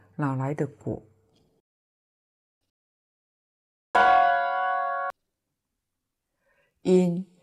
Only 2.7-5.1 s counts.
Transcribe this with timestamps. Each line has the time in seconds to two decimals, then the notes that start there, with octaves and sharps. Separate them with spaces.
3.95 C#5 F5 F#5 B5